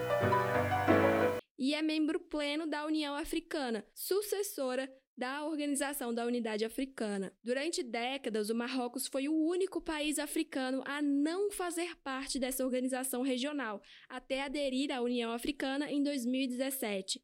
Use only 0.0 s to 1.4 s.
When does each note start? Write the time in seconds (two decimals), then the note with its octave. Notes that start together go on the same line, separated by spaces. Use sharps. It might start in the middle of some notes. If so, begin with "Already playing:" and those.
Already playing: B1 B4
0.10 D5
0.20 B2 G3
0.32 B5
0.54 G1
0.71 F#5
0.87 G2 E3 A3 C#4 E5
1.04 C#5
1.21 B4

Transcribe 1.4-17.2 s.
e é membro pleno da União Africana, sucessora da Organização da Unidade Africana. Durante décadas, o Marrocos foi o único país africano a não fazer parte dessa organização regional, até aderir à União Africana em 2017.